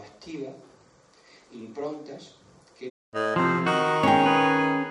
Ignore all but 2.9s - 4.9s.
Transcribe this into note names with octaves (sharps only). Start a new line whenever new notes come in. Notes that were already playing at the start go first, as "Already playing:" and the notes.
A2 D#5
C3 F3 C4 C5
D#3 F#4 D#5
C#4 G#4 C#5 G5
G#4 B4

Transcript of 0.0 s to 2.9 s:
activa improntas que